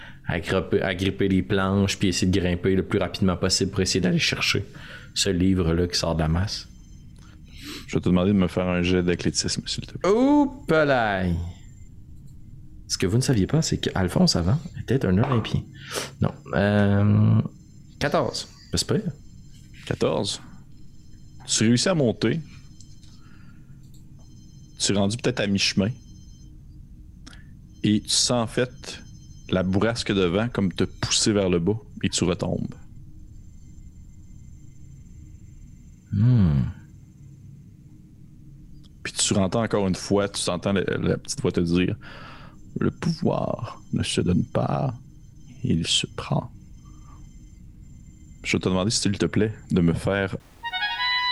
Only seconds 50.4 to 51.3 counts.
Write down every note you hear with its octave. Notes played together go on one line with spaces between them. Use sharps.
A#5
F#5
G#5
A#5
B5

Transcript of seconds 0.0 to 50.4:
agripper, les planches, puis essayer de grimper le plus rapidement possible pour essayer d'aller chercher ce livre-là qui sort de la masse. Je vais te demander de me faire un jet d'athlétisme, s'il te plaît. Oups! Ce que vous ne saviez pas, c'est qu'Alphonse avant était un Olympien. Non. Euh, 14. C'est pas 14. Tu réussis à monter. Tu es rendu peut-être à mi-chemin. Et tu sens en fait la bourrasque de vent comme te pousser vers le bas et tu retombes. Hmm. Puis tu entends encore une fois, tu entends la petite voix te dire le pouvoir ne se donne pas, il se prend. Je vais te demander, s'il te plaît, de me faire